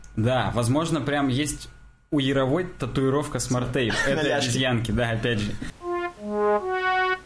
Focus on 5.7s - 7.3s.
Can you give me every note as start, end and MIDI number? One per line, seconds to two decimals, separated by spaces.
5.83 6.05 65
6.19 6.56 56
6.61 7.13 66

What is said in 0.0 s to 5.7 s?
Да, возможно, прям есть у Яровой татуировка Tape. Это обезьянки, да, опять же.